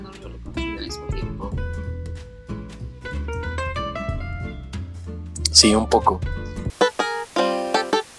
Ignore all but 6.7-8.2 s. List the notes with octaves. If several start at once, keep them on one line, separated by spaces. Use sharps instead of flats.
A4 B4
G#4 A#4
G3 C4 F4
G4 A4
G4 A4